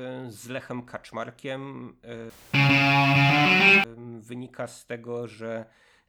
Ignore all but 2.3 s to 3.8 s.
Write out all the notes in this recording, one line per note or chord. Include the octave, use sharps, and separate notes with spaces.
C#3
C#3
C#3
D3
F#3
G3